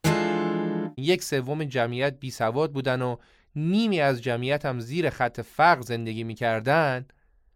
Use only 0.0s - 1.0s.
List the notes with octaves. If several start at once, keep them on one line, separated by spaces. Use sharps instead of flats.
E3 F3 G#3 D4 F4 A4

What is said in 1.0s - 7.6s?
یک سوم جمعیت بی سواد بودن و نیمی از جمعیت هم زیر خط فقر زندگی می‌کردن